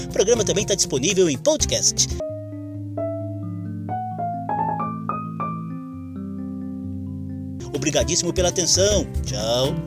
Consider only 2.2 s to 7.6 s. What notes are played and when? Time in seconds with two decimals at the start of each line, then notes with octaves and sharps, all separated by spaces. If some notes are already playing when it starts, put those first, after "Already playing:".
Already playing: D4 D#5
2.29 G#2
2.52 D4
2.75 G#2
2.97 D4 E5
3.21 G#2
3.43 F3
3.65 A3
3.88 A2 F#5
4.11 E3
4.19 F5
4.34 C4
4.49 G#5
4.57 E3 A5
4.68 G#5
4.79 A3 D6
5.02 A2
5.09 D#6
5.25 E3
5.40 D6
5.48 E3
5.70 C4
5.93 F#2
6.16 G3
6.38 C4
6.61 C4
6.84 F#2
7.07 D3
7.29 C4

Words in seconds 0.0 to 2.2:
O programa também está disponível em podcast.